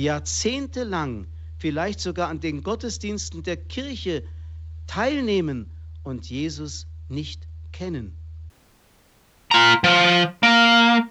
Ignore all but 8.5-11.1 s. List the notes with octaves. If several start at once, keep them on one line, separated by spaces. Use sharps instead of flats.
F4 A#5
F3
A#3